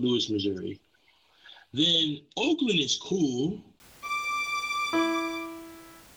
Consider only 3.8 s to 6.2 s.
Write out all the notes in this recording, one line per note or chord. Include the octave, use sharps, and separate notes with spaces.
D6
E4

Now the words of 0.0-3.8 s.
Louis, Missouri. Then Oakland is cool,